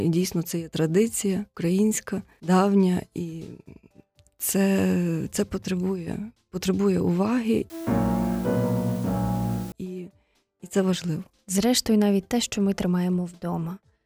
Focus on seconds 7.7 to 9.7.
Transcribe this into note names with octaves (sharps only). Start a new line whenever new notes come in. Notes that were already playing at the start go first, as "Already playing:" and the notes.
Already playing: E4
A#1 A#2 F#3
B1 A#2 F#3 B4
A#1 A#2 F#3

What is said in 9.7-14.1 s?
і, і це важливо. Зрештою, навіть те, що ми тримаємо вдома.